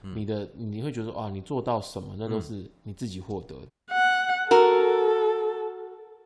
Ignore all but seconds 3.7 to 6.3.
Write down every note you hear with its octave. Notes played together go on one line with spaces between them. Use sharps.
F#5
F#4 A4 A#4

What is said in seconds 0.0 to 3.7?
你的你会觉得啊，你做到什么，那都是你自己获得的。